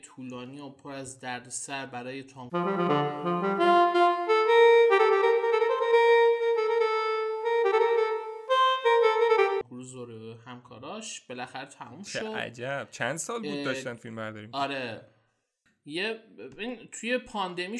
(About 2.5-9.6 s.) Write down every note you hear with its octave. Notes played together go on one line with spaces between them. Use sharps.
F3
G3
F3
D3
F3
G3
F4
F4
A4
A#4
G4
A4
G4
A#4
A#4
A4
A#4
C5
A#4
A#4
A#4
A4
A#4
A4
A#4
G4
A4
A#4
A4
C5
A#4
A4
A#4
A4
G4